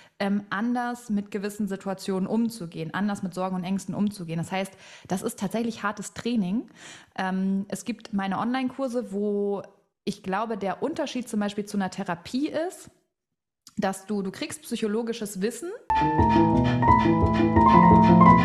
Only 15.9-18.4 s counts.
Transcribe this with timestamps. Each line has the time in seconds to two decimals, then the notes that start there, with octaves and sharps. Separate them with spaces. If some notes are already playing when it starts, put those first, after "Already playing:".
Already playing: A5
16.01 D#3
16.18 A2 A#5
16.36 E3
16.53 B2
16.82 A#5
16.88 A2 B5
17.05 E3
17.22 A2
17.39 E3
17.56 A2 A#5
17.66 C6
17.74 F3 B5
17.83 A#5
17.91 A2
18.09 F3
18.21 C6
18.26 B2 B5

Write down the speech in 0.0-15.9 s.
ähm, anders mit gewissen Situationen umzugehen, anders mit Sorgen und Ängsten umzugehen. Das heißt, das ist tatsächlich hartes Training. Ähm, es gibt meine Online-Kurse, wo ich glaube, der Unterschied zum Beispiel zu einer Therapie ist, dass du, du kriegst psychologisches Wissen